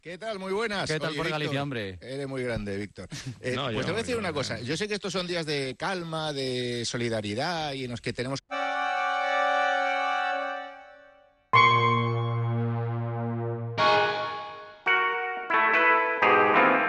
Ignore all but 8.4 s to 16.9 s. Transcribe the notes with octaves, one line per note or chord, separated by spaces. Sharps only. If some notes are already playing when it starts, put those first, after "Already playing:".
C#4 D5 F#5 G5 D6 E6
A#2 A#4 C6 C#6
G#4 A#4 D#5 C#6 F#6
F#4 A#4 F#5
A3 E4
E4 A4 B4
G#2 B2 D#4 G4 G#4
E3 F3 A#3 C4 D#4 F4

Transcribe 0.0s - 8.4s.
¿Qué tal? Muy buenas. ¿Qué tal Oye, por Víctor, Galicia, hombre? Eres muy grande, Víctor. Eh, No, pues yo- te voy a decir yo- una cosa. Yo sé que estos son días de calma, de solidaridad y en los que tenemos